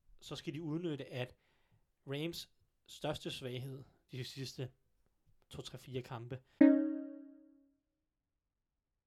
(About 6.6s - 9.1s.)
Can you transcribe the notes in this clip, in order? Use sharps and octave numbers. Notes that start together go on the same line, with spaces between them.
C#4 D#4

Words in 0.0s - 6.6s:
så skal de udnytte, at Rams største svaghed de sidste 2-3-4 kampe